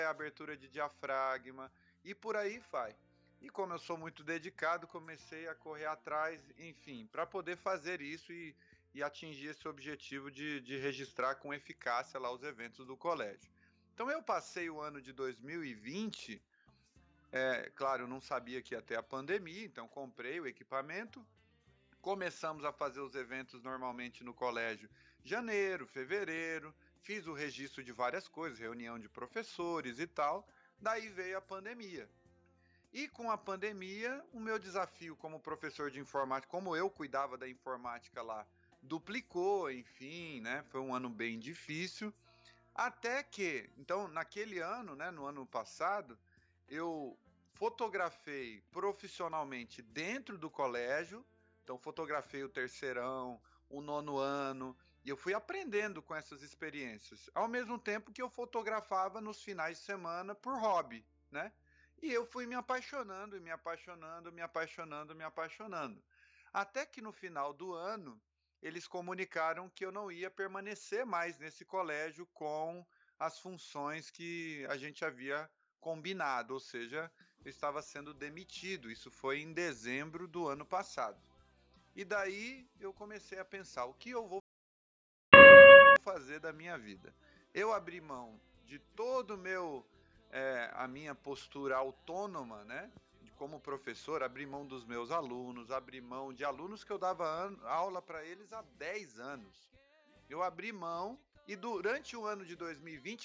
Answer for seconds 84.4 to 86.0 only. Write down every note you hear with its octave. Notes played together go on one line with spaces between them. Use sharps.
C#5